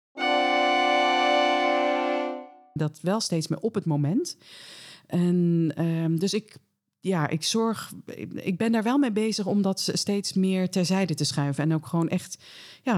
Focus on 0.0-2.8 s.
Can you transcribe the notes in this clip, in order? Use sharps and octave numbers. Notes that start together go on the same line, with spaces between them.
C4 D4 F4 D5 F#5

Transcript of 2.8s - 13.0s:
dat wel steeds meer op het moment. En um, dus ik ja, ik zorg. Ik ben daar wel mee bezig om dat steeds meer terzijde te schuiven. En ook gewoon echt ja,